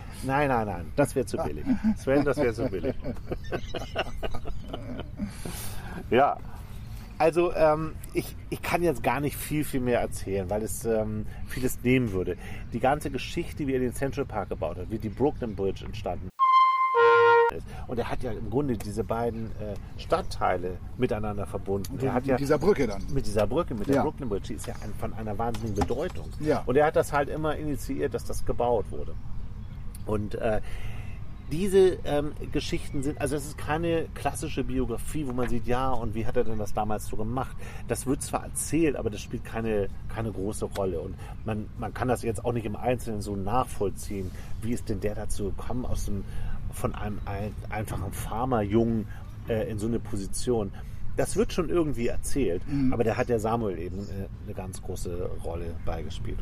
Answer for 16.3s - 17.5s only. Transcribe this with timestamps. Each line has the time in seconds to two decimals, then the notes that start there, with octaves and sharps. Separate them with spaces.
16.41 C6
16.96 A#4